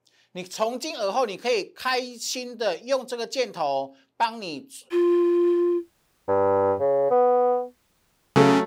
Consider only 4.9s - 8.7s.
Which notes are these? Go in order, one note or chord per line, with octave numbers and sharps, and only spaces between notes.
F4
G2
C#3
B3
C#3 F#3 A3 A4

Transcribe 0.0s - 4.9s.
你从今而后，你可以开心的用这个箭头帮你